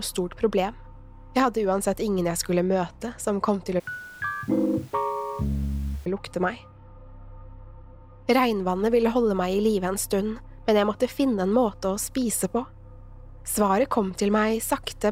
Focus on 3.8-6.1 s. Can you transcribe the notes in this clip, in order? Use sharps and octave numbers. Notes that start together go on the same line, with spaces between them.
F#6
D6 G6 G#6
G#3 C4 D#4 E4 B4 C5
G#4 C#5 A#5 C#6 D6
C#2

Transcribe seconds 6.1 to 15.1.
å lukte meg. Regnvannet ville holde meg i live en stund, men jeg måtte finne en måte å spise på. Svaret kom til meg sakte,